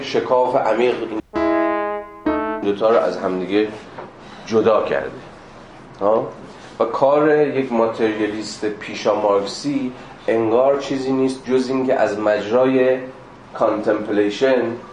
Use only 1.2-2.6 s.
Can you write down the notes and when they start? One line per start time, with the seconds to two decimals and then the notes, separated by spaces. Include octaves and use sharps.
1.35 G#3 E4
2.26 A3 D#4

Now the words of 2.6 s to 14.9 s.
دوتا رو از همدیگه جدا کرده. و کار یک ماتریالیست پیشا مارکسی انگار چیزی نیست جز اینکه از مجرای contemplation